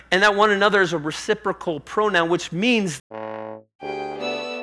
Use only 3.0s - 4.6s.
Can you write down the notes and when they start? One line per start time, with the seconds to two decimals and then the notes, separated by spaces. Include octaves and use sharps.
3.11 A2
3.82 D2 G4 G#4 G5
4.18 A3 B3 D5 E6